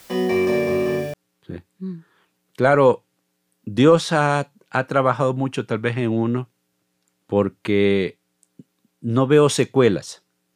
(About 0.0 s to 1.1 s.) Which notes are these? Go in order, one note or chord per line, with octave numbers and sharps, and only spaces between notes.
F#3 B3
F#2 A#3
D3 A#3
F#2
D3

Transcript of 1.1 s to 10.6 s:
Mm. Claro, Dios ha, ha trabajado mucho tal vez en uno porque no veo secuelas,